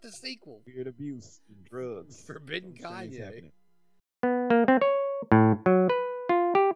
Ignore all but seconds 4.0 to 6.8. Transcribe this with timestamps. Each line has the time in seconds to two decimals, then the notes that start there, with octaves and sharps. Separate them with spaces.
4.23 B3
4.50 A#3
4.68 C4
4.81 C#5
5.32 A2
5.66 F#3
5.89 B4
6.29 F4
6.55 G4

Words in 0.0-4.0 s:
the sequel. weird abuse and drugs. Forbidden Kanye.